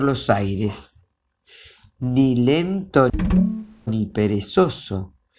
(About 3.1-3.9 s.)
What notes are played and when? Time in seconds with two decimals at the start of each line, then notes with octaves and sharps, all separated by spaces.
3.13 D#4
3.19 F3
3.25 G#3
3.30 F#3
3.36 A3